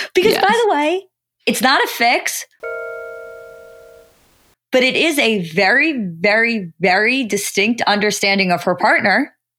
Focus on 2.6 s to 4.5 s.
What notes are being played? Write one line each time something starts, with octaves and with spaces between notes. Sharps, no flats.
A#4 C5 D#5 E5 F6 C#7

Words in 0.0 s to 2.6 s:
Because yes. by the way, it's not a fix,